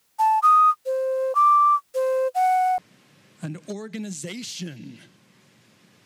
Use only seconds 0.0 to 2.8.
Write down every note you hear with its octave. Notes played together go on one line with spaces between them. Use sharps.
A5
D#6
C5
D6
C5
F#5